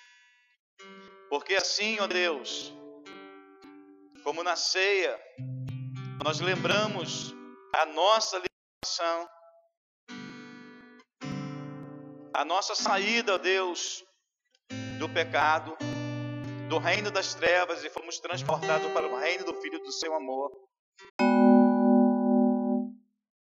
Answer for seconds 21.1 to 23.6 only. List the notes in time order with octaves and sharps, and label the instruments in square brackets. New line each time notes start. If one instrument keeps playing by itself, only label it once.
[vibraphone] G#3 B3 F#4 D5 G5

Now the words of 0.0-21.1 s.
porque assim, ó Deus, como na ceia, nós lembramos a nossa libertação, a nossa saída, Deus, do pecado, do reino das trevas e fomos transportados para o reino do Filho do seu amor.